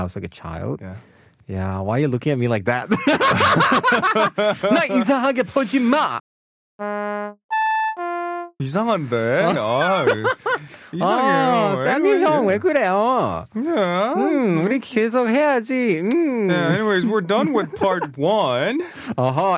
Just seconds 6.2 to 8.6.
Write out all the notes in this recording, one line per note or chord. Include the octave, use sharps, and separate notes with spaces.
G#3
A5
F4